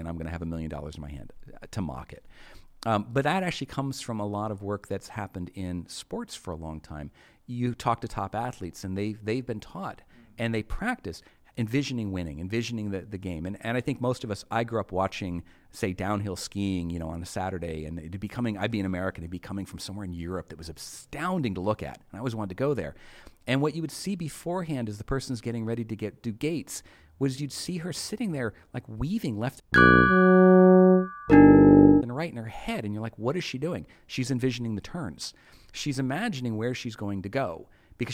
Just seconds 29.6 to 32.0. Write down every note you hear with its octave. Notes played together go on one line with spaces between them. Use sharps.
B1 D6 F#6 G#6
F#3
G1 D4 D#4 A#4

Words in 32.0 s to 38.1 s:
and right in her head. And you're like, what is she doing? She's envisioning the turns. She's imagining where she's going to go because